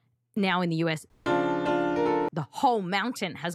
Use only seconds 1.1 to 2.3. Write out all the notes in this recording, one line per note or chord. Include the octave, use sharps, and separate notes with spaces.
C#3 F3 D4 F4
D4 F4
A#4
F4 A4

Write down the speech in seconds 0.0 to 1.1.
now in the US,